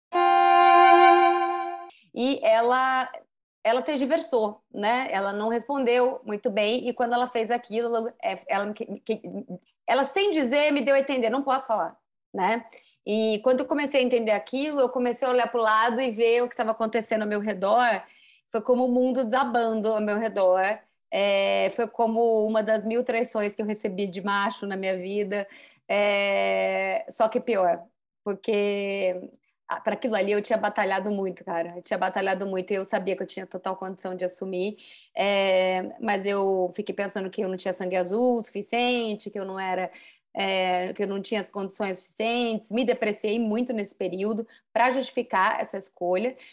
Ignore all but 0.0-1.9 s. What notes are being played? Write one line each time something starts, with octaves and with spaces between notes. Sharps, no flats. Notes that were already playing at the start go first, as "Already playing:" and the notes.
F4 G5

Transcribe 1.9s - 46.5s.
E ela ela tergiversou, né? Ela não respondeu muito bem e quando ela fez aquilo, é, ela, ela sem dizer me deu a entender, não posso falar, né? E quando eu comecei a entender aquilo, eu comecei a olhar para o lado e ver o que estava acontecendo ao meu redor. Foi como o mundo desabando ao meu redor. É, foi como uma das mil traições que eu recebi de macho na minha vida. É, só que pior, porque para aquilo ali eu tinha batalhado muito, cara. Eu tinha batalhado muito e eu sabia que eu tinha total condição de assumir, é, mas eu fiquei pensando que eu não tinha sangue azul o suficiente, que eu não era. É, que eu não tinha as condições suficientes, me depreciei muito nesse período para justificar essa escolha,